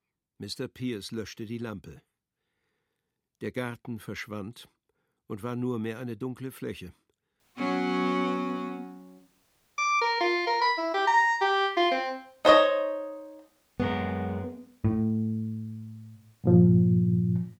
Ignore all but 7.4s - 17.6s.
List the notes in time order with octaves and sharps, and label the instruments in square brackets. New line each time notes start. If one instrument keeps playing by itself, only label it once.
[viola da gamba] F#3 C#4 F#4 [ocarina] B3
[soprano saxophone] D6
A#4
F4
A#4
B5
E4
G4
A#5
G4
F4
C4
[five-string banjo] D#4 C5 C#5 D#5
[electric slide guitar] F#2 G#3 A#4 [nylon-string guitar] B3
[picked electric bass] A2
[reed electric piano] G2 A#2 F3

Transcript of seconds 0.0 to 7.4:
Mr. Pierce löschte die Lampe. Der Garten verschwand und war nur mehr eine dunkle Fläche.